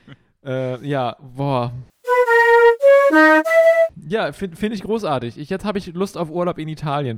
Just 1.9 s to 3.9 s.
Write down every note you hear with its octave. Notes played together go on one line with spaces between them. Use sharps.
B4
A#4
C#5
D#4
E5
E5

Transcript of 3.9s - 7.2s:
Ja, finde find ich großartig. Ich, jetzt habe ich Lust auf Urlaub in Italien.